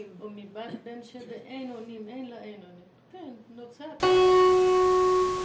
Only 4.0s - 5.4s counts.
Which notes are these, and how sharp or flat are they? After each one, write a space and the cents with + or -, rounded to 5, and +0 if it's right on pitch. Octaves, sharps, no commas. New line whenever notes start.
F#4 -5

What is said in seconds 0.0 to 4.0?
או מבת בן שלה, אין אונים, אין לה עינונים. כן, נוסעת